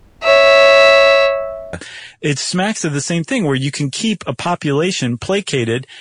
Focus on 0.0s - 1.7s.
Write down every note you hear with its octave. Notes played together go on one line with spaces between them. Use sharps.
C#5 E5